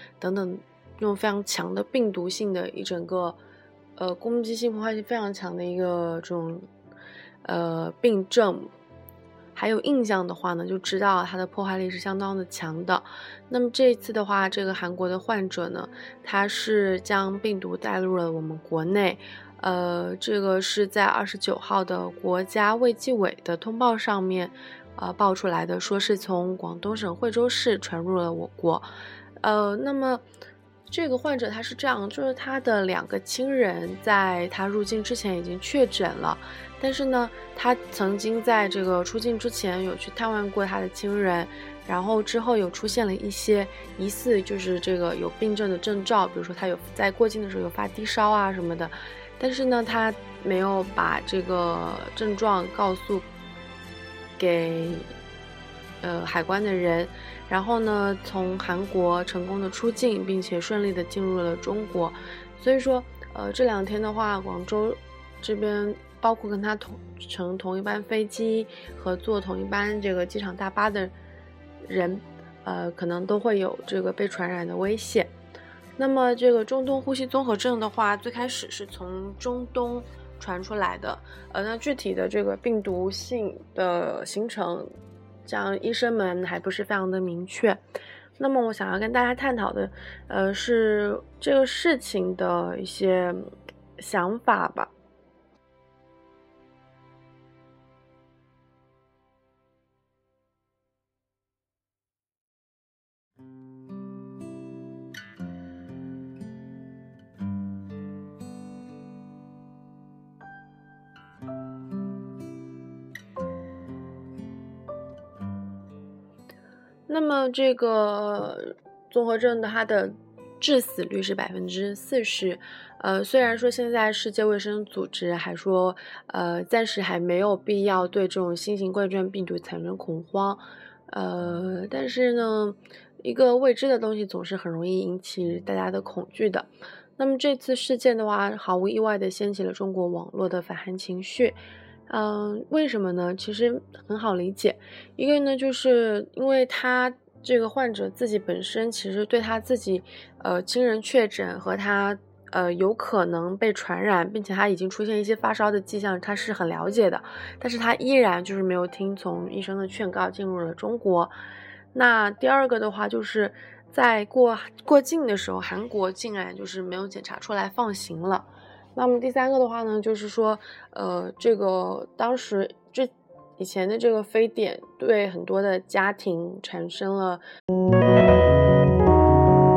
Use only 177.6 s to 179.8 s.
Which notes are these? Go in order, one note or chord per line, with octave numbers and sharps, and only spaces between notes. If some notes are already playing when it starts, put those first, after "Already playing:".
F#3
A#2 C#5
B4 D#5
F#3
E5
E2 B4 D#5
C#3
F#3
E2
G#4
E2 D#4 F#4
C#3
F#3